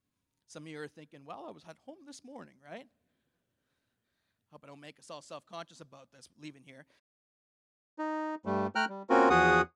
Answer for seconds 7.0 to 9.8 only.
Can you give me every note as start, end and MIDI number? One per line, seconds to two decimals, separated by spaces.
7.99 8.35 63
8.45 8.67 43
8.45 8.67 55
8.45 8.67 57
8.75 8.85 57
8.75 8.85 79
8.75 8.85 82
8.75 8.85 89
8.75 8.85 90
8.89 9.03 55
9.10 9.29 58
9.10 9.29 60
9.10 9.29 61
9.10 9.29 65
9.10 9.29 66
9.10 9.29 70
9.30 9.61 40
9.30 9.61 53
9.30 9.61 66
9.30 9.61 68
9.30 9.61 78
9.30 9.61 87